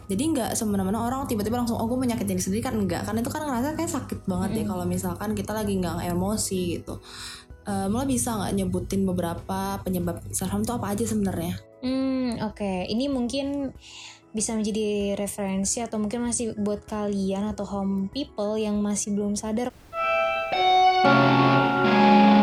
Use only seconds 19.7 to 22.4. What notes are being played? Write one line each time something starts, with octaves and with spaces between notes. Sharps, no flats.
E5 G5
F#4 F#5
C3 A3 C#4
F#4 A#5
G#3 A#3 G#5